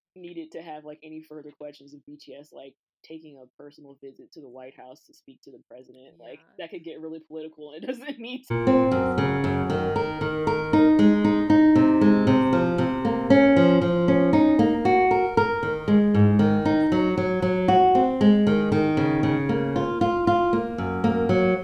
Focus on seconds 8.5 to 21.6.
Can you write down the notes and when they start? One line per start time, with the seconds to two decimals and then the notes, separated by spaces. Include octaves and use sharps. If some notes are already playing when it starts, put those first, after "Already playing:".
Already playing: A#2
8.67 C4
8.91 F#2
9.18 C#3
9.44 F#2
9.70 D#3
9.96 A#4
10.21 D#3
10.47 A#4
10.73 D#4
10.99 G#3
11.24 D#4
11.50 D#4
11.75 C3
12.01 G#3
12.27 C3
12.53 F3
12.78 C3
13.05 A#3
13.30 C#4
13.56 F3
13.81 F3
14.08 C#4
14.33 D#4
14.59 A#3
14.85 F#4
15.11 A#4
15.37 A#4
15.63 D#3
15.88 G#3
16.14 G#2
16.39 D#3
16.65 D#4
16.92 F#3
17.17 F#3
17.42 F#3
17.68 F#4
17.95 C4
18.21 G#3
18.47 D#3
18.72 D#3
18.97 C#3
19.23 C#3
19.49 A#3
19.76 F4
20.01 F4
20.27 F4
20.53 A#3
20.78 F#2
21.04 A#3
21.29 F#3